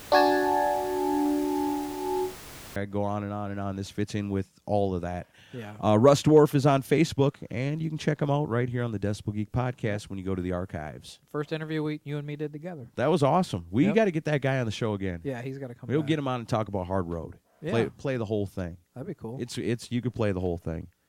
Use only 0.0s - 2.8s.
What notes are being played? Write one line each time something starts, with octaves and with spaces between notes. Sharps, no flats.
D4 F#4 G#5 A5